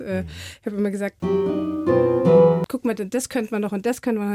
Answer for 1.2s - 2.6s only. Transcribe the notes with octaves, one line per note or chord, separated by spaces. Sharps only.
F#3 G4
D4 D#4
B2 C4 F4
E3 F#3 G#4 A#4 B4